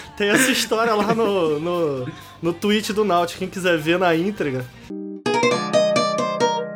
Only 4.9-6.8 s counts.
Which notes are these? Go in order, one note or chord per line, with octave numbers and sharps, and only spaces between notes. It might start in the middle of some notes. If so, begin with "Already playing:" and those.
Already playing: G3 D#4
G#4
A#4
C5
D3 F3 G#3 D5
D#5
D5
C5
A#4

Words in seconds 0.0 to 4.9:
Tem essa história lá no, no, no tweet do Naut, quem quiser ver na íntegra.